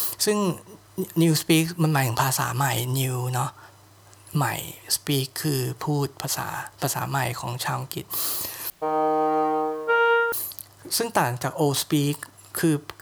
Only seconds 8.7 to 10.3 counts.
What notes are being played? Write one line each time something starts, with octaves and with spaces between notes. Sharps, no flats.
D#3
A#4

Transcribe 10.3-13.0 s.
ซึ่งต่างจาก old speak คือ